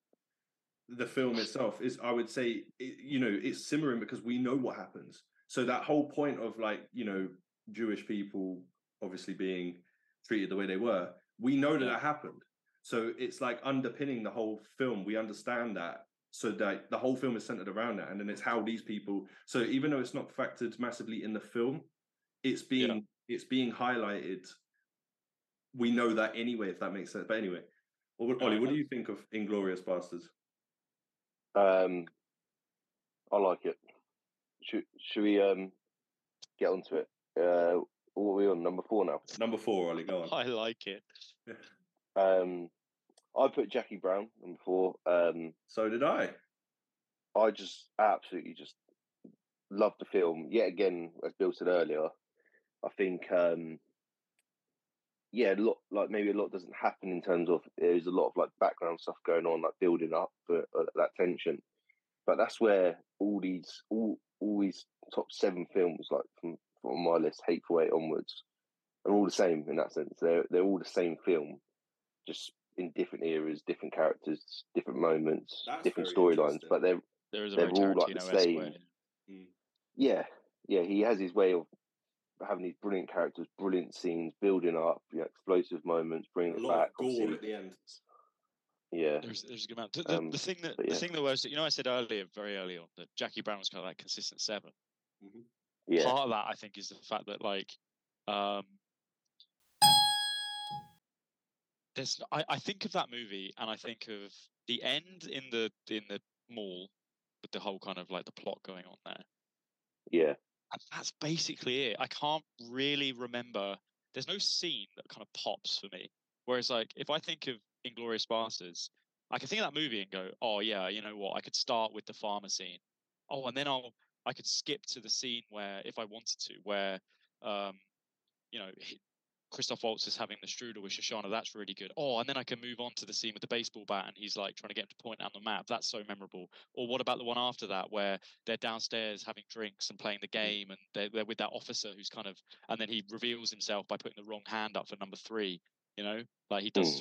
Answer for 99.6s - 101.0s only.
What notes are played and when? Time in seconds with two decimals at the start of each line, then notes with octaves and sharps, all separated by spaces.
99.82 G#5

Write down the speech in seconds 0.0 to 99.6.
the film itself is, I would say, it, you know, it's simmering because we know what happens. So that whole point of like, you know, Jewish people obviously being treated the way they were, we know that that happened. So it's like underpinning the whole film. We understand that. So that the whole film is centered around that, and then it's how these people. So even though it's not factored massively in the film, it's being it's being highlighted. We know that anyway, if that makes sense. But anyway, Ollie, what do you think of Inglourious Basterds? Um, I like it. Should should we um get onto it? Uh, what are we on number four now? Number four, Ollie, go on. I like it. Um, I put Jackie Brown number four. Um, So did I. I just absolutely just love the film. Yet again, as Bill said earlier, I think um yeah, a lot like maybe a lot doesn't happen in terms of there's a lot of like background stuff going on, like building up for uh, that tension. But that's where all these all all these top seven films, like from from my list, Hateful Eight onwards, are all the same in that sense. They're they're all the same film, just in different eras, different characters, different moments, That's different storylines. But they're There is a They're all, like, the same. way. yeah, yeah, he has his way of having these brilliant characters, brilliant scenes, building up, you know, explosive moments, bringing A it lot back. of gore at the end. Yeah, There's, there's a good amount. The, the, Um, the thing that but the thing that was, you know, I said earlier, very early on, that Jackie Brown was kind of like consistent seven. yeah, Part of that, I think, is the fact that like, um,